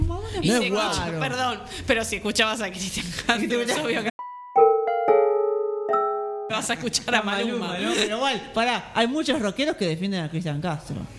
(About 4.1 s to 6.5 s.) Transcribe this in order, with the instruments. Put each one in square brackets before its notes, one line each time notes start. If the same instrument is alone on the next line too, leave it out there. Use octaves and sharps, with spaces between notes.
[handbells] B5
[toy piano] A4 A#4 G5
[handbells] F5
[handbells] G#4 A4 [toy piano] C#5 G#5
[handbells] G#4 G5 [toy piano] E5 E6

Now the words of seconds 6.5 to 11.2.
vas a escuchar a Maluma. ¿no? Pero igual, pará, hay muchos rockeros que defienden a Cristian Castro.